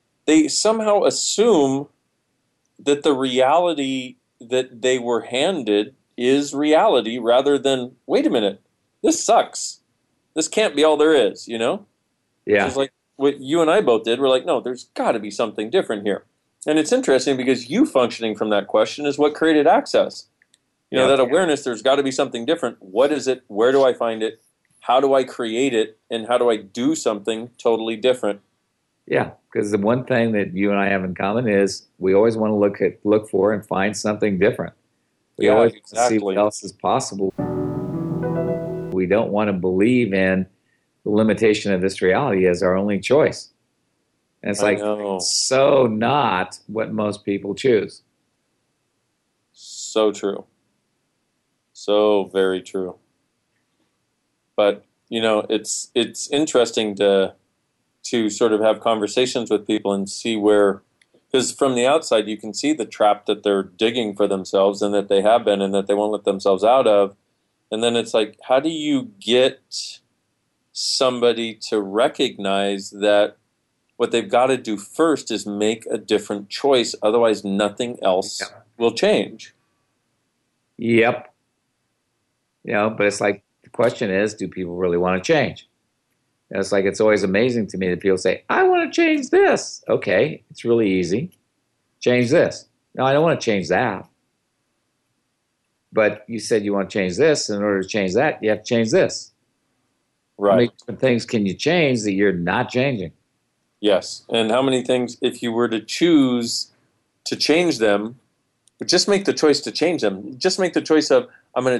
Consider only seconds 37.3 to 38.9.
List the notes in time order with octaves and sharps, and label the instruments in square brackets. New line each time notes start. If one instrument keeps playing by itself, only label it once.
[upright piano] E1 D4 F#4
D3
F#1
E3
E1
F#4 B4
E3
B4 E5
E1 B4 E5
B2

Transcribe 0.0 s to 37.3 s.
They somehow assume that the reality that they were handed is reality rather than wait a minute, this sucks. This can't be all there is, you know? Yeah. It's like what you and I both did. We're like, no, there's got to be something different here. And it's interesting because you functioning from that question is what created access. You know, Yeah. that awareness, there's got to be something different. What is it? Where do I find it? How do I create it? And how do I do something totally different? Yeah, because the one thing that you and I have in common is we always want to look at look for and find something different. We Yeah, always want to see what else is possible.